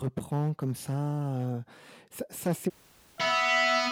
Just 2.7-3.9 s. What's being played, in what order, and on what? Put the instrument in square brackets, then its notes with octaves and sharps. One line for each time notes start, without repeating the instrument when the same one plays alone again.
[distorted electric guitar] B3 [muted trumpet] E5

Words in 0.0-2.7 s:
reprend comme ça. euh, ça, ça, c'est